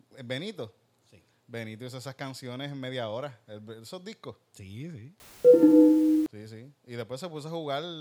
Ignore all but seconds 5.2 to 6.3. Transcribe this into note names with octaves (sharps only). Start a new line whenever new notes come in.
B4
E4
D#4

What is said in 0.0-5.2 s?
eh, Benito. Benito hizo esas canciones en media hora, el- esos discos. Sí, sí.